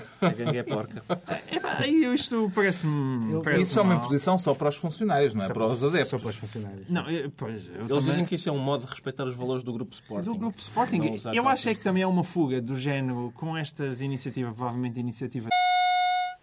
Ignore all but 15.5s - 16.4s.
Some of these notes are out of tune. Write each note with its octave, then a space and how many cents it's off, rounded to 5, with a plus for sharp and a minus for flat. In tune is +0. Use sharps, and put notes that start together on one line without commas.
F#5 -35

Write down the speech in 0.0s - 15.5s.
a gangue é porca. É, isto parece-me... Parece isso é uma imposição só para os funcionários, não é? Só para os adeptos. Só para os funcionários. Não, eu, pois, eu Eles também... dizem que isso é um modo de respeitar os valores do Grupo Sporting. Do Grupo Sporting. Eu acho é que também é uma fuga do género, com estas iniciativas, provavelmente iniciativa